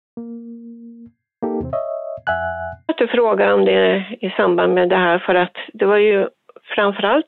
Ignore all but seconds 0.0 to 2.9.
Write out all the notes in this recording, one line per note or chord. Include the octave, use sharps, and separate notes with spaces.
A#3
A#3 D#4 G4 A4
E2 C3 C4
C#5 D#5 E5
F2 E5 F#5 G#5 F#6